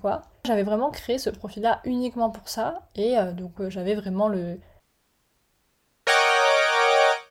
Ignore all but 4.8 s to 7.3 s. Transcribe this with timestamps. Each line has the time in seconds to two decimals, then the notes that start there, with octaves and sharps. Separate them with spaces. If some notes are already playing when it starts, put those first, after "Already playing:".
6.07 A#4 C#5 D#5 F#5 G5 D6